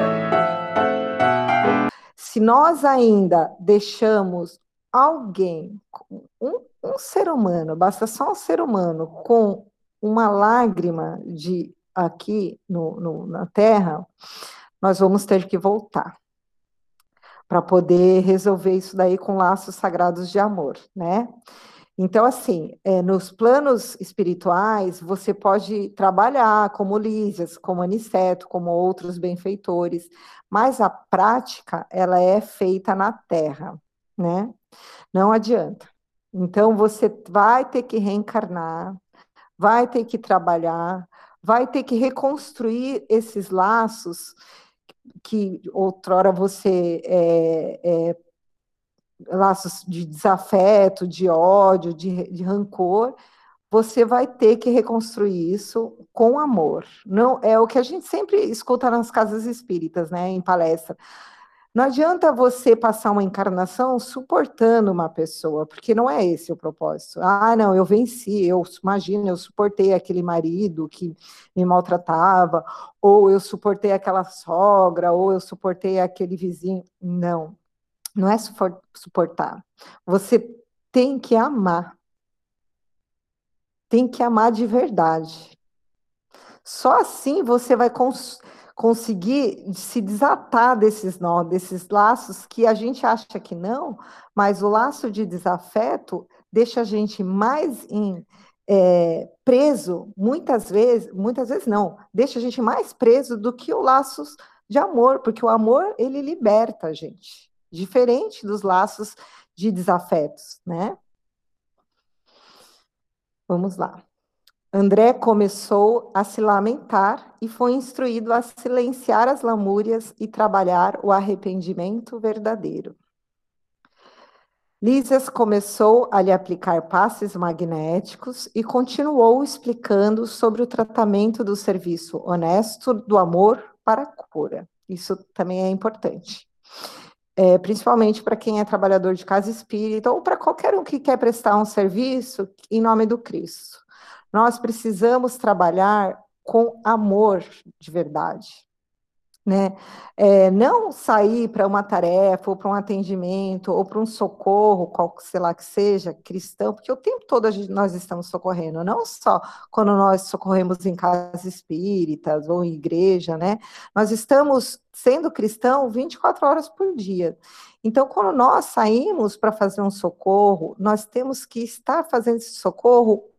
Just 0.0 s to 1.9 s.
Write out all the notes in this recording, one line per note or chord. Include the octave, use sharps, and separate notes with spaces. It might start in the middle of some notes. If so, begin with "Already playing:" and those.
Already playing: A2 E3 A3 C#5 D#5 E5
F3 E5 F#5
A3 C4 E5 F#5
B2 E5 F#5
F5 G5
G#3 B3 D4